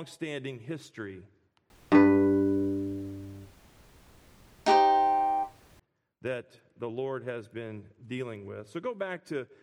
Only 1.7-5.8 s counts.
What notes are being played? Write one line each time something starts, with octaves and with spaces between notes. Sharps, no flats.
G2 B4
D#4 G4 B4 C5